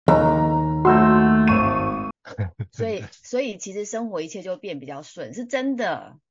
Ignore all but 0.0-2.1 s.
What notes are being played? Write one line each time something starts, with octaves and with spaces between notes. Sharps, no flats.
D#2 A#5
A3 F#4 C6 E6 G6
G#1 C#6 D#7